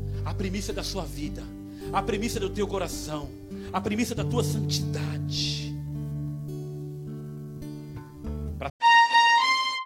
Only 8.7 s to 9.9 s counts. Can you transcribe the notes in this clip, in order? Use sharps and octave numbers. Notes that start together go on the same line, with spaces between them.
A#5
A#5
C6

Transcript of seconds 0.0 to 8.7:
a primícia da sua vida a premissa do teu coração, a premissa da tua santidade. Para